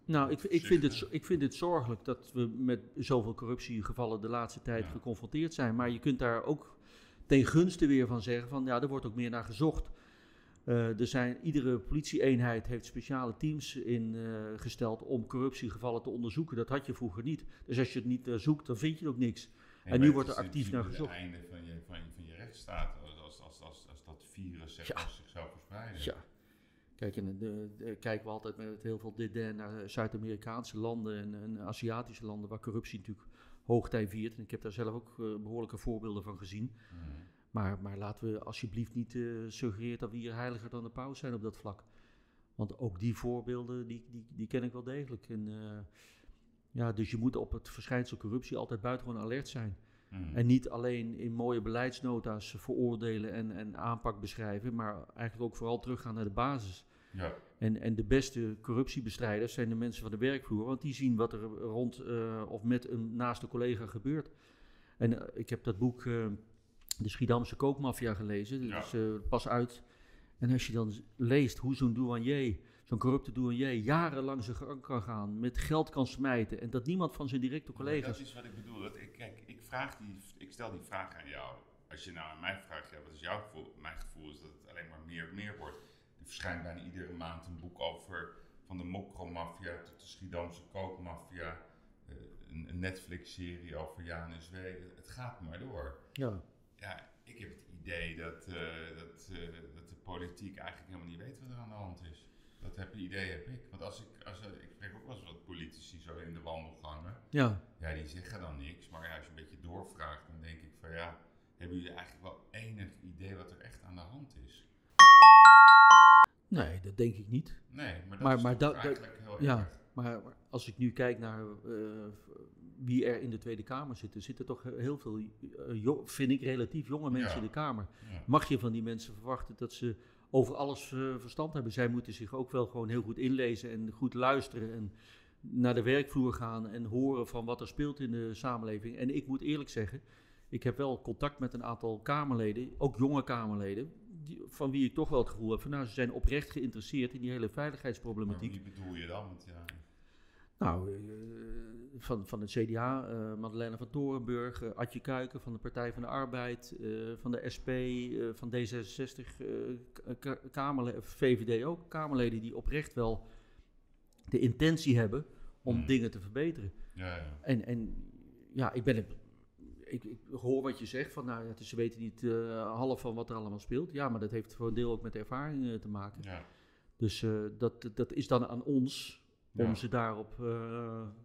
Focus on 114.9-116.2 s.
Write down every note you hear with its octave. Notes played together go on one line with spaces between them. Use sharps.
C#6 A#6
A5
F6
F6
C6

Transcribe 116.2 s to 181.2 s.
Nee, dat denk ik niet. Nee, maar dat Maar- is maar dat- eigenlijk heel ja. erg. Maar als ik nu kijk naar eh, wie er in de Tweede Kamer zitten, zitten toch heel veel, eh, jo- vind ik, relatief jonge mensen Ja. in de Kamer. Ja. Mag je van die mensen verwachten dat ze over alles eh, verstand hebben? Zij moeten zich ook wel gewoon heel goed inlezen en goed luisteren en naar de werkvloer gaan en horen van wat er speelt in de samenleving. En ik moet eerlijk zeggen, ik heb wel contact met een aantal Kamerleden, ook jonge Kamerleden, die, van wie ik toch wel het gevoel heb van nou, ze zijn oprecht geïnteresseerd in die hele Maar veiligheidsproblematiek. wie bedoel je dan? Ja, Nou, eh, van, van het CDA, eh Madeleine van Torenburg, eh, Adje Kuiken van de Partij van de Arbeid, van de SP, van D66, eh, k- k- Kamerle- VVD ook. Kamerleden die oprecht wel de intentie hebben om Hmm. dingen te verbeteren. ja, ja. En, en ja, ik ben het. Ik, ik hoor wat je zegt, van nou, ze weten niet half van wat er allemaal speelt. Ja, maar dat heeft voor een deel ook met ervaring te maken. ja. Dus dat, dat is dan aan ons om Ja. ze daarop eh,